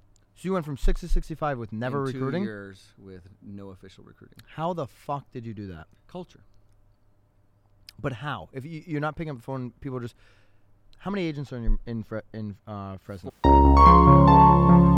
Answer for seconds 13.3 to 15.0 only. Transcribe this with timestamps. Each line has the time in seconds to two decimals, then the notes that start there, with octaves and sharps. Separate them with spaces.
13.44 C#2 A#5
13.65 C#2
13.77 C#6
13.86 F3 C6
14.07 C#3
14.28 C#2 A5
14.49 C#2
14.69 F3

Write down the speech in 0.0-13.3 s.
So you went from six to sixty-five with never in two recruiting. years with no official recruiting. How the fuck did you do that? Culture. But how? If you, you're not picking up the phone, people just How many agents are in your, in Fre- in uh, Fresno?